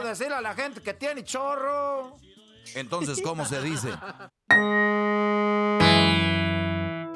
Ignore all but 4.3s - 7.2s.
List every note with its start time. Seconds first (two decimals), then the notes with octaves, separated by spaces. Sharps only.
4.51 G#3 A#6
5.80 F#2 E3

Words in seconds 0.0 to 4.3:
Decirle a la gente que tiene chorro. Entonces, ¿cómo se dice?